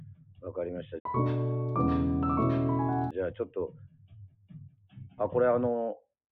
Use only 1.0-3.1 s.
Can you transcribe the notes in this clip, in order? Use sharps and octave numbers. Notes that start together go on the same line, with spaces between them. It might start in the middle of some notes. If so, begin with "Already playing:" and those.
B5
B2 A3 D4 C#6
E2 C#3 G#3 B3 D6
E6
D6
B2 A3 C#4 E4 C#6
B5
G#5
F#5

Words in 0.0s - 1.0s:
わかりました。